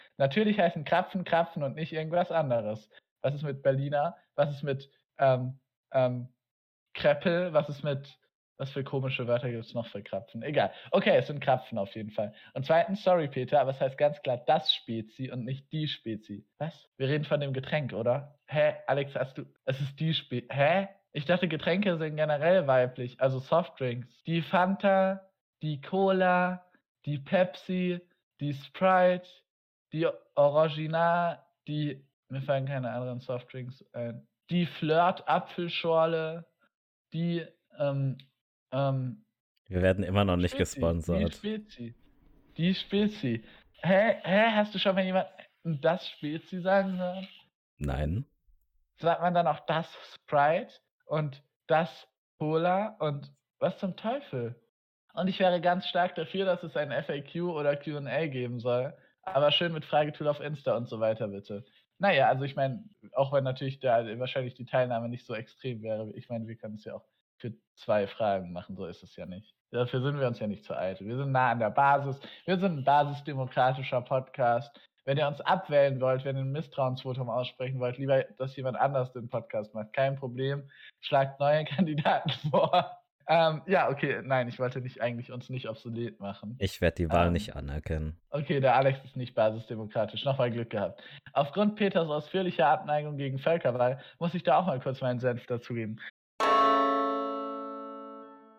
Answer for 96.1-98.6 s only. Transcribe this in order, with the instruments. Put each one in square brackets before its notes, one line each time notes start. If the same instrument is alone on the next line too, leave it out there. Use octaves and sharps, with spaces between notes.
[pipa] C#3 A3